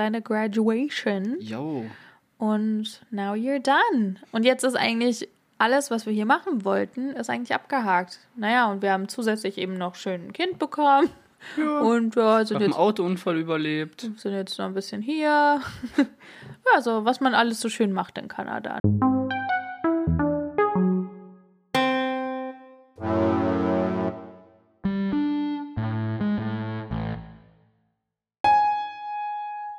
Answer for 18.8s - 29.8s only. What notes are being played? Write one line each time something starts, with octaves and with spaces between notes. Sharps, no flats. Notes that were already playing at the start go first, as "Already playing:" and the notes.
G#2
C4
G5
F#5
E4
E2
D4
G#4
F#3
C4
F#2 A2
G3
D4
A2
G#3
A2
A1
G#5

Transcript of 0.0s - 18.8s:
deine Graduation Yo. und now you're done. Und jetzt ist eigentlich alles, was wir hier machen wollten, ist eigentlich abgehakt. Naja, und wir haben zusätzlich eben noch schön ein Kind bekommen. Und ja, sind einen jetzt Autounfall überlebt. sind jetzt noch ein bisschen hier. ja, so was man alles so schön macht in Kanada,